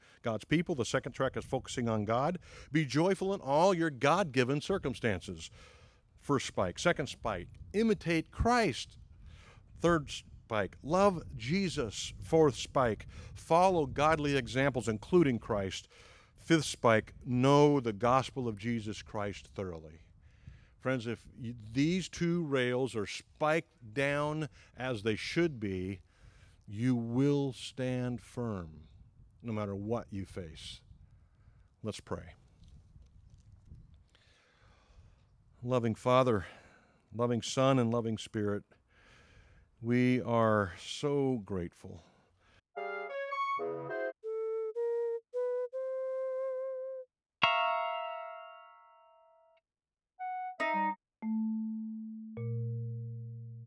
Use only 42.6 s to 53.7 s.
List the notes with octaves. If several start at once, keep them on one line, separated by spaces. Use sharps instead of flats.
G3 G#4 F5
C#5
C#6
E2 C#3
E4 F#4 G#4 C5
A4
A#4
B4
C5
E5 F5 A#5 C#6
F#5
D#4 E5
G3
A3
A#2